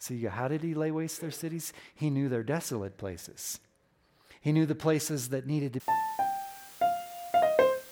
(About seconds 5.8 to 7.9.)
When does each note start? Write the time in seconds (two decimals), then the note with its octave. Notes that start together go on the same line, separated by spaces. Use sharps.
5.88 A5
6.19 G5
6.81 F5
7.34 F5
7.42 D#5
7.59 C5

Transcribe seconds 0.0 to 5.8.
So, you go, how did he lay waste their cities? He knew their desolate places. He knew the places that needed to